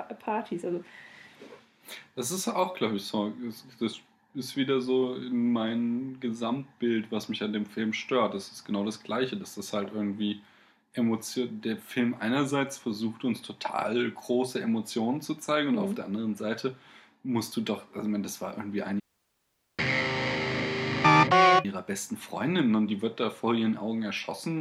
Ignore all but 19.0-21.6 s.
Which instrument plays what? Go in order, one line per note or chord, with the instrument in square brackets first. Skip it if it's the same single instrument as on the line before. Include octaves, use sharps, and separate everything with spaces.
[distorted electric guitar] D#2 C3
[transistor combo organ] D#3 A5 D6
[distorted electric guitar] F3 [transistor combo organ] F#4 C#5